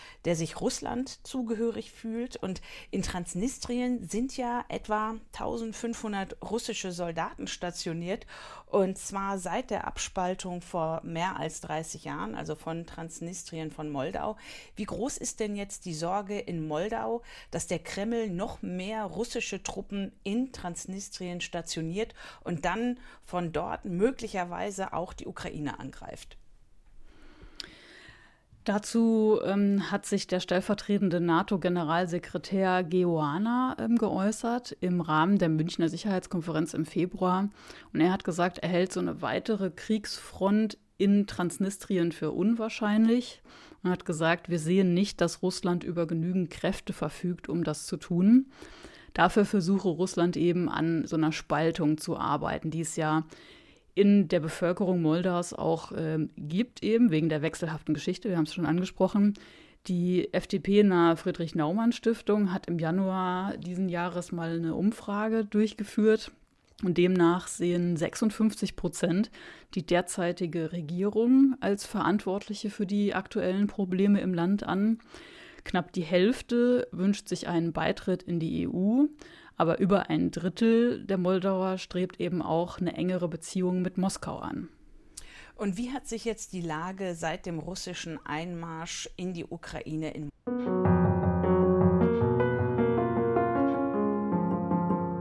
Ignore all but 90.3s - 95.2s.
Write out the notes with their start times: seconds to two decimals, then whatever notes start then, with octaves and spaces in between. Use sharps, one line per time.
90.47 B3
90.66 F#3
90.85 F2
91.05 F2
91.23 F2
91.43 F#3
91.62 F#3
91.81 F2
92.01 A#3
92.21 B2
92.40 B4
92.59 B2
92.78 A#3
92.98 F4
93.17 A#3
93.36 F4
93.55 C#4
93.74 C#4
93.94 G#3
94.13 G#3
94.32 F3
94.51 F3
94.71 F3
94.90 F3